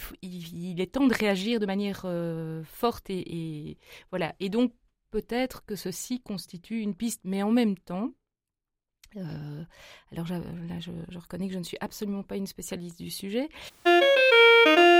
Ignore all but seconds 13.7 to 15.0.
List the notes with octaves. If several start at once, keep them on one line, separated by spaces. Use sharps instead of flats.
F4
C#5
C5
A#4
D#4
F4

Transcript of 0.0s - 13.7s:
il, est temps de réagir de manière euh, forte et, voilà. Et donc peut-être que ceci constitue une piste, mais en même temps. Euh, alors là, je, je, reconnais que je ne suis absolument pas une spécialiste du sujet,